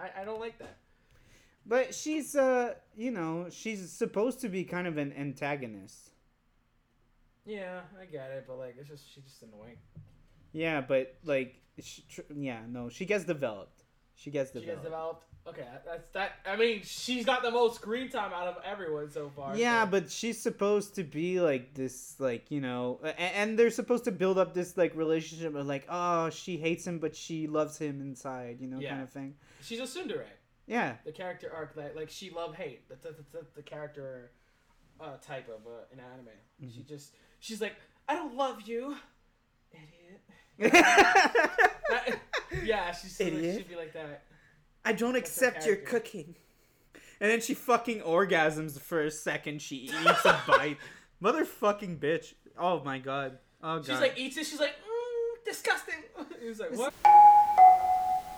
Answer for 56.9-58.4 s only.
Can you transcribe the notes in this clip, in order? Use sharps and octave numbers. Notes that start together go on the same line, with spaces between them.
G#5
F#5